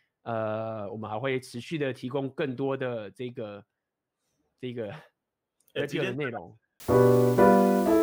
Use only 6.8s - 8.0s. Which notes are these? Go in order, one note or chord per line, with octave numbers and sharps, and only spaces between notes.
B2 B3 D4 G4 B4
G3 B3 F4 B4 D5
E4 A4 E5